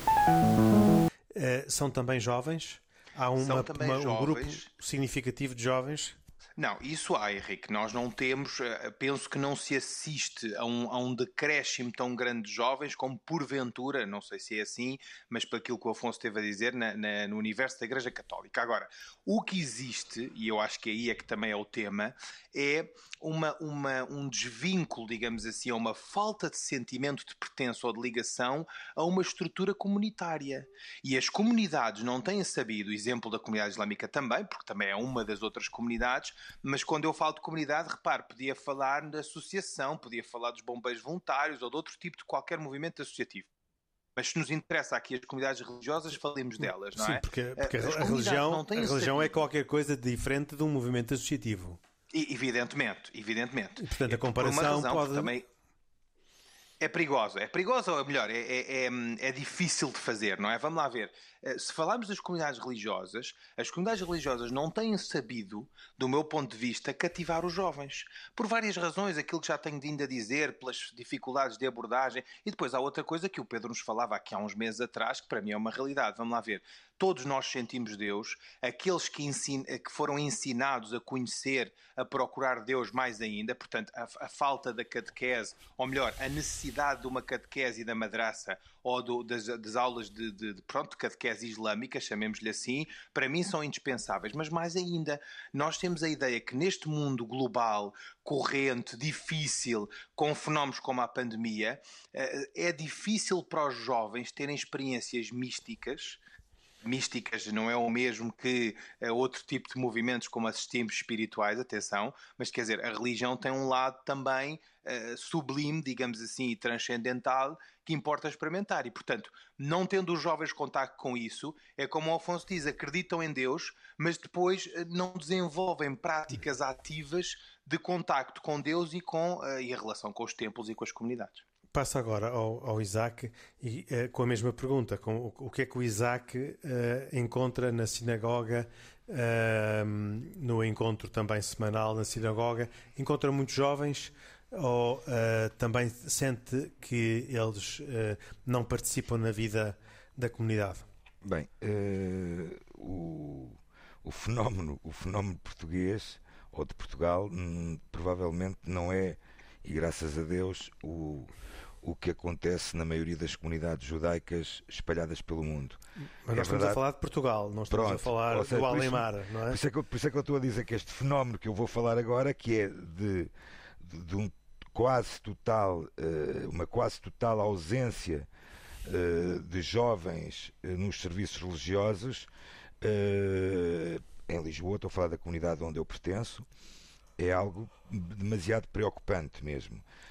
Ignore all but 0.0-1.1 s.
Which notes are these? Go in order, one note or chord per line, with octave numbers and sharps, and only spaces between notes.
A5
G#5
E3 F#5
A2
A2
G#3
E3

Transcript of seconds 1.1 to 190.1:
uh, são também jovens? Há uma, uma, um grupo significativo de jovens? Não, isso há, Henrique. Nós não temos, eh, penso que não se assiste a um, a um decréscimo tão grande de jovens como porventura, não sei se é assim, mas para aquilo que o Afonso teve a dizer na, na, no universo da Igreja Católica. Agora, o que existe, e eu acho que aí é que também é o tema, é uma, uma, um desvínculo, digamos assim, uma falta de sentimento de pertença ou de ligação a uma estrutura comunitária. E as comunidades não têm sabido, exemplo da comunidade islâmica também, porque também é uma das outras comunidades, mas quando eu falo de comunidade, repare, podia falar da associação, podia falar dos bombeiros voluntários ou de outro tipo de qualquer movimento associativo. Mas se nos interessa aqui as comunidades religiosas, falemos delas, não Sim, é? porque, porque a, a religião, a religião é qualquer coisa diferente de um movimento associativo. E, evidentemente, evidentemente. E, portanto, a comparação razão, pode... Também é perigosa. É perigosa, ou melhor, é, é, é, é, difícil de fazer, não é? Vamos lá ver. Eh, se falarmos das comunidades religiosas, as comunidades religiosas não têm sabido, do meu ponto de vista, cativar os jovens. Por várias razões, aquilo que já tenho vindo a dizer, pelas dificuldades de abordagem. E depois há outra coisa que o Pedro nos falava aqui há uns meses atrás, que para mim é uma realidade. Vamos lá ver. Todos nós sentimos Deus, aqueles que, ensin... que foram ensinados a conhecer, a procurar Deus mais ainda, portanto, a, a falta da catequese, ou melhor, a necessidade de uma catequese da madraça ou do, das, das, aulas de, de, de pronto, catequese islâmica, chamemos-lhe assim, para mim são indispensáveis. Mas mais ainda, nós temos a ideia que neste mundo global, corrente, difícil, com fenómenos como a pandemia, eh, é difícil para os jovens terem experiências místicas místicas não é o mesmo que eh, outro tipo de movimentos como assistimos espirituais, atenção, mas quer dizer, a religião tem um lado também uh, sublime, digamos assim, e transcendental que importa experimentar. E, portanto, não tendo os jovens contato com isso, é como o Afonso diz, acreditam em Deus, mas depois eh, não desenvolvem práticas ativas de contacto com Deus e com uh, e a relação com os templos e com as comunidades. Passo agora ao, ao Isaac e, uh, com a mesma pergunta: com, o, o, que é que o Isaac uh, encontra na sinagoga, uh, no encontro também semanal na sinagoga? Encontra muitos jovens ou também sente que eles não participam na vida da comunidade? Bem, o, o, fenómeno, o fenómeno português ou de Portugal hum, provavelmente não é e graças a Deus o, o que acontece na maioria das comunidades judaicas espalhadas pelo mude. Mas nós é estamos verdade... a falar de Portugal, não estamos Pronto, a falar seja, do Alemar, não é? Por isso é, que, por isso é que eu estou a dizer que este fenómeno que eu vou falar agora, que é de, de, de um quase total, eh, uma quase total ausência eh, de jovens eh, nos serviços religiosos, em Lisboa, estou a falar da comunidade onde eu pertenço, é algo demasiado preocupante mesmo,